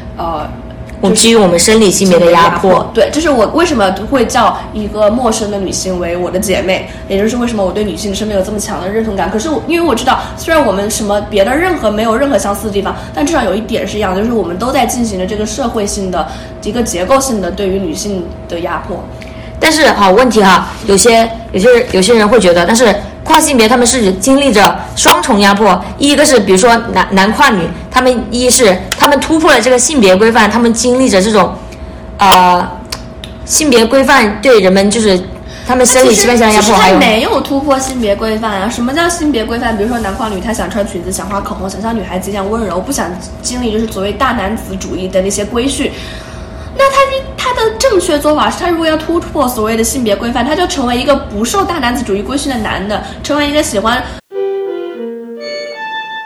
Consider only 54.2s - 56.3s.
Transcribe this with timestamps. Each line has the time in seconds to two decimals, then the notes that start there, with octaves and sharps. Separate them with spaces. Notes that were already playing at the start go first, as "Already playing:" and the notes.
54.32 G4 B4
54.65 F4 B4
54.97 A#3
55.37 D5 C#7
55.74 A5